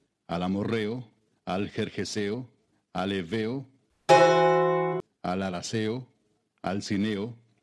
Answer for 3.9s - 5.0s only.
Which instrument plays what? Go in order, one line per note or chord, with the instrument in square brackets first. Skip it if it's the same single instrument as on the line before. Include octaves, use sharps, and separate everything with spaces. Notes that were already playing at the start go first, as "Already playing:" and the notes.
[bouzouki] E3 F#4 C5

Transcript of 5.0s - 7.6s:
al Araseo, al Cineo,